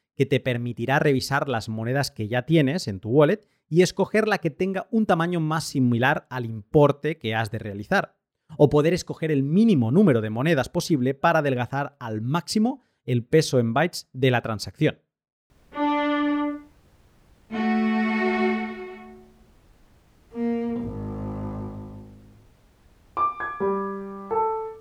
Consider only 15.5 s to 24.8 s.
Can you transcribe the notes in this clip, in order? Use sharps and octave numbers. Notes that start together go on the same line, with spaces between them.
D4
A3 F#4
A#3
G#1
D6
G#6
G3
A4